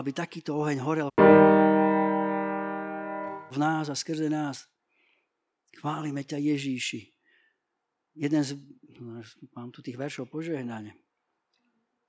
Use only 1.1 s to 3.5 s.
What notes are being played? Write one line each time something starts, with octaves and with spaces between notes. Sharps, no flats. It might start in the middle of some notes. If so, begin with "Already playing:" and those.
D#3 G3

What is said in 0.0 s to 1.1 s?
aby takýto oheň horel